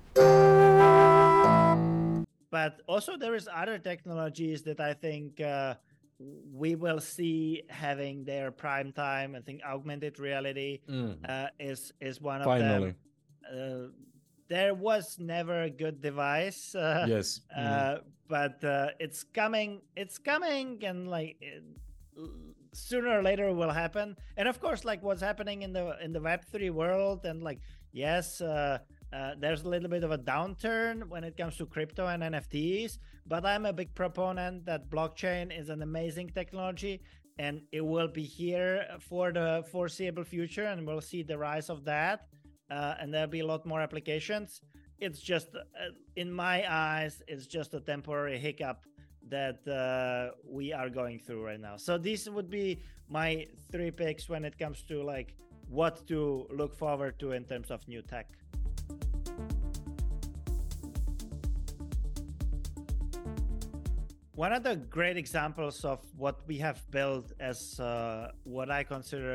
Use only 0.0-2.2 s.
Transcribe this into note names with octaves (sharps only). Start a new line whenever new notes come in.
D#3 G4 C5
E4 E5
A1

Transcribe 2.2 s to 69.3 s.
but also there is other technologies that I think uh, we will see having their prime time. I think augmented reality mm. uh, is is one of Finally. them. There was never a good device. Uh, yes, uh, mm. but uh, it's coming. It's coming, and like it, sooner or later it will happen. And of course, like what's happening in the in the Web three world, and like yes, uh, uh, there's a little bit of a downturn when it comes to crypto and NFTs, but I'm a big proponent that blockchain is an amazing technology and it will be here for the foreseeable future and we'll see the rise of that uh, and there'll be a lot more applications. It's just uh, in my eyes it's just a temporary hiccup that uh, we are going through right now. So these would be my three picks when it comes to like what to look forward to in terms of new tech. One of the great examples of what we have built as uh, what I consider